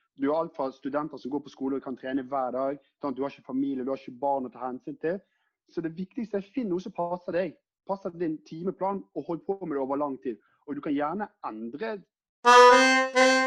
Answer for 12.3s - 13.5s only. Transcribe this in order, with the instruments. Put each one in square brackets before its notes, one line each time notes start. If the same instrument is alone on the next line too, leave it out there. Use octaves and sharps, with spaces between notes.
[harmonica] B3
C4
C4